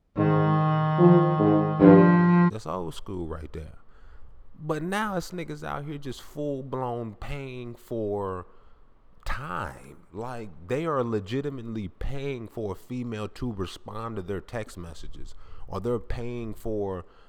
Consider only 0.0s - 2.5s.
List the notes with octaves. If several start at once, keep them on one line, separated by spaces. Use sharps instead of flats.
G#2 D#3
F3
G#2
G2 F3